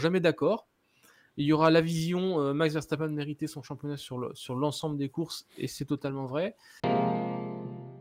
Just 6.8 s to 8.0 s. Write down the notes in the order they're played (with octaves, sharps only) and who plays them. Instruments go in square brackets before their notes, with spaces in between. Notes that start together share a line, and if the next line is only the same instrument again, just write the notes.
[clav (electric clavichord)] C3 F3 G#3 A#3